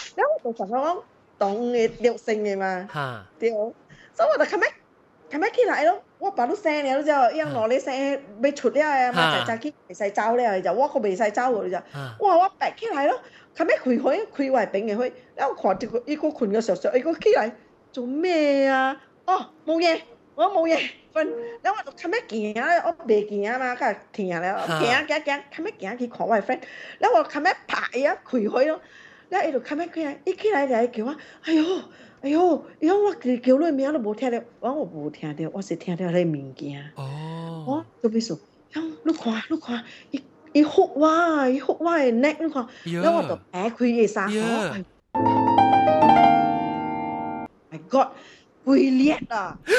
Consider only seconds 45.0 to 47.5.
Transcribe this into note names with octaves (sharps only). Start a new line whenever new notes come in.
A2 A3 C4 A5
A#5
A5
A#5
G5
G5
D#5
D#3 A#3 G5 A5
F5
G5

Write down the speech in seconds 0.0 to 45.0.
Nếu tôi chẳng không? Tổng nghệ điệu sinh này mà. ha Điệu. Sao mà là khám mách? Khám mách khi lại đó. Quá bà lúc xe này đó giờ. Yên nó lên xe bê chút đi à. Mà chạy chạy khi bê xài à. Giờ quá có bê xài rồi giờ. Quá quá bạch khi lại đó. Khám mách khủy hối, khủy hoài bệnh này hối. Đó khoảng thì có khủng cái sợ sợ. Ý có khi lại. Chúng mê à. Ồ, mô nhé. Ồ, mô nhé. 分，然后他们见啊，我未见啊嘛，佢見啊咧，見啊見見，他们見佢 call 我 friend，然後他們拍呀開開咯，然後一路他們佢一起來就係叫我，哎喲哎喲，而家我叫你名都冇聽到，我我冇聽到，我是聽到你物件。哦，我做咩事？你看你看，伊 伊哭哇，伊哭哇嘅 neck，你看，然後我就擺佢嘅衫，我